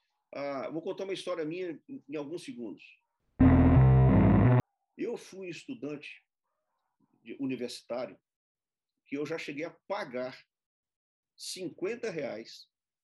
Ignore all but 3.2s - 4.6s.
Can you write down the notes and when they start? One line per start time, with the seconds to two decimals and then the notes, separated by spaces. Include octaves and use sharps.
3.40 E1 E2 B2 C4
3.76 C2 C3
4.10 A1 G2
4.45 B2